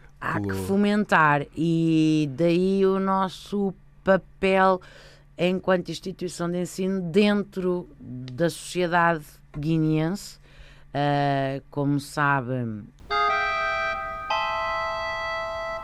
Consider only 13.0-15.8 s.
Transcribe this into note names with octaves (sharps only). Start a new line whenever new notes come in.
G#4 F5 D#6 G6
E5 G5
E5 G#5 A5 C6